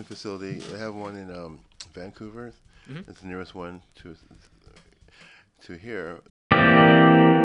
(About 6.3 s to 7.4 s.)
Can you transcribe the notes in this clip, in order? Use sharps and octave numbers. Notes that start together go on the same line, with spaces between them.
E3 A#3 C4 G4 D5